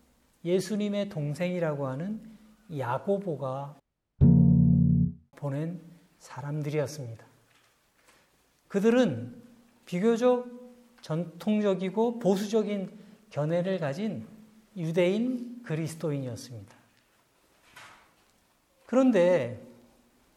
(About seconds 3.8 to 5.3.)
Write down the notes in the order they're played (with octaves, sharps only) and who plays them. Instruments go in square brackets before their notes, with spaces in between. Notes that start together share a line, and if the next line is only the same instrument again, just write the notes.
[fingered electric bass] E2 C#3 F3 A#3